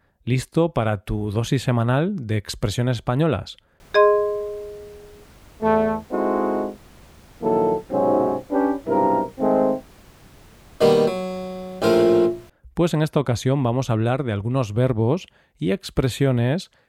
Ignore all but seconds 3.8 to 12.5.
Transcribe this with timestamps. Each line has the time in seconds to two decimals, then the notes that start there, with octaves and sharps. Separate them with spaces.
3.94 G#4 D#5 C6
5.61 E2 A3
6.11 G#3 C4 D#4 E4 F#4 A4
7.42 A#1 D#3 F#3 A#3 E4 A4
7.91 B1 G#2 C3 F#3 C4 C#4
8.51 C#4 D4 G4 B4
8.86 B1 G2 C3 E4 A#4
9.39 D#3 G#3 A3 C4
10.81 B2 D#3 G3 A#3 B3
11.07 F#3
11.82 A#1 A2 F3 F4 A#4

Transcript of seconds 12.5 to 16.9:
Pues en esta ocasión vamos a hablar de algunos verbos y expresiones